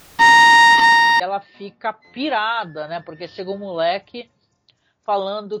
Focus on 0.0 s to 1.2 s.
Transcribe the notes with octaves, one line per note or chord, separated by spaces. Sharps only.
A#5
A#5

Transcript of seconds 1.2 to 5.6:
ela fica pirada, né? Porque chega um moleque falando